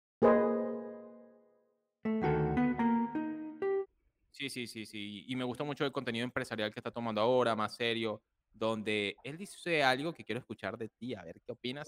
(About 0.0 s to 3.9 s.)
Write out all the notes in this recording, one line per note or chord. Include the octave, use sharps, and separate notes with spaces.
A#3 G#4 B4 C5 D#5
A3
D2 D#3 F#4 A4
B3
A#3 A#5
D#4
G4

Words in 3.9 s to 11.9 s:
Sí, sí, sí, sí. Y me gusta mucho el contenido empresarial que está tomando ahora, más serio, donde él dice algo que quiero escuchar de ti, a ver qué opinas.